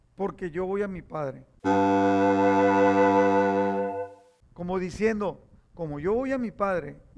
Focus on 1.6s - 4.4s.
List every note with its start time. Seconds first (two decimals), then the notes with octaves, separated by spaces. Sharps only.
1.65 G2 B4 F5 A5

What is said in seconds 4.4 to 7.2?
Como diciendo, como yo voy a mi Padre,